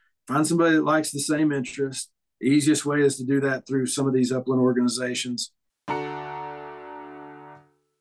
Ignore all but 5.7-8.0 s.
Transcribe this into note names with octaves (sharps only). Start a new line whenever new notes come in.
D2 D4 F#4 A4 A#5 C#7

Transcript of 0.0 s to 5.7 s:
Find somebody that likes the same interest. The easiest way is to do that through some of these upland organizations